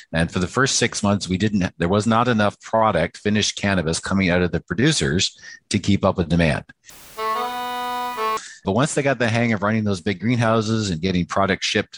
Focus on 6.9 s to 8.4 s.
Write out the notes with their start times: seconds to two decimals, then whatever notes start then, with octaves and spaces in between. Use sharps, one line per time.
7.18 A3
7.35 B3
8.17 A3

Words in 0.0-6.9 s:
And for the first six months, we didn't, there was not enough product, finished cannabis coming out of the producers to keep up with demand.